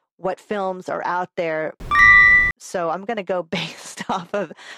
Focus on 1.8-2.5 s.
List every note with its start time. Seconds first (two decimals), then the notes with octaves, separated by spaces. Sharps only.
1.91 D6
1.95 A#6
1.99 B6